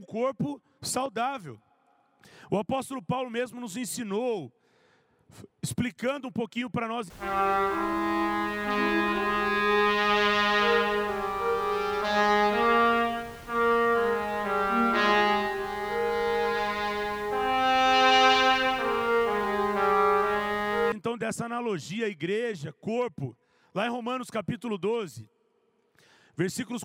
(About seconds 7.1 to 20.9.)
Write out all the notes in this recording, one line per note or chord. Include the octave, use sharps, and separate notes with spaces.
G3 F4
G4
G4
G#3 E4
G#3 C4
E4
E4
F4
G#3 G4
F4
G4
G#4
A#4
G#4
G3 G4
G#4
A#4
G#4
G#3
A#3
A#3 A#4
G#3
G3 G#4
A#3
G#3 F4
G#4
G4
G#3
G#4
A#4
G#4
C4
G#4
A#3 G#4
A#4
G#3 G#4
G4
G4
G3 G#4
G#3
A#4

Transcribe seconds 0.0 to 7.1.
corpo saudável. O apóstolo Paulo mesmo nos ensinou, explicando um pouquinho para nós